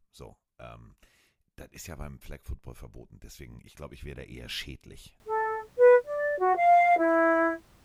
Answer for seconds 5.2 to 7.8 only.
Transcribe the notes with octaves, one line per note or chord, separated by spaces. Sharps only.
A4
B4
D5
F#4
F5
E4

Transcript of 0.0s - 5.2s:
So. Ähm, das ist ja beim Flag Football verboten. Deswegen, ich glaube, ich wäre da eher schädlich.